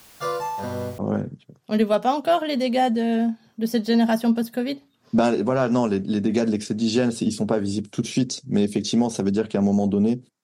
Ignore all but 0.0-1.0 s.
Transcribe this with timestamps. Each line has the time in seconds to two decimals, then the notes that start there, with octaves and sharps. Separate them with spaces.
0.20 F4 B4 D5 F5
0.40 A5
0.58 G2 B2